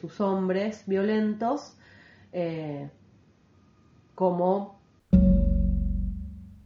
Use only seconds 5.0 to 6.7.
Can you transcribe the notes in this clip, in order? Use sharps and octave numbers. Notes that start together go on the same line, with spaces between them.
F#1 C#2 F#3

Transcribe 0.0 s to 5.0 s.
sus hombres violentos, eh, como,